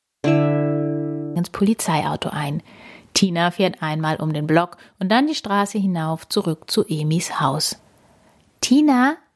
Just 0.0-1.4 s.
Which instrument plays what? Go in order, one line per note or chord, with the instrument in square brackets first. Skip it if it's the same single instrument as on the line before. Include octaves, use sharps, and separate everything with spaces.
[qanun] D3 E4 E5